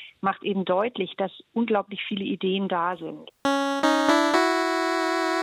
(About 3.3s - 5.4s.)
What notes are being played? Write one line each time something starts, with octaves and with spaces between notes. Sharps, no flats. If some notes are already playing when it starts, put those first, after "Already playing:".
C#4
C#4 D#4
D4 E4
E4 F#4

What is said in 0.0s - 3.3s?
macht eben deutlich, dass unglaublich viele Ideen da sind.